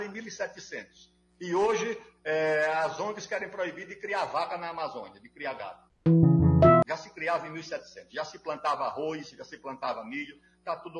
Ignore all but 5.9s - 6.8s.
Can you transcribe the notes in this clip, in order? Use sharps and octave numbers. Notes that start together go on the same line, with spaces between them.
E3
C#3
F2 C#3
B2 F4 E5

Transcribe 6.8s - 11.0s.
Já se criava em 1700, já se plantava arroz, já se plantava milho, está tudo